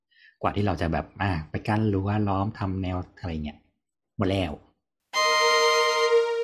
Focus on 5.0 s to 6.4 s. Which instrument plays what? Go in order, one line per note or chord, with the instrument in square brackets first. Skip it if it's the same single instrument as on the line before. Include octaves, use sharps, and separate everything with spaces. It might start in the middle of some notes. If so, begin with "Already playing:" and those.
[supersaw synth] A#4 [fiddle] D#5 C6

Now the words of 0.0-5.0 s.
กว่าที่เราจะแบบ อ่า ไปกั้นรั้วล้อมทำแนวอะไรเงี้ยหมดแล้ว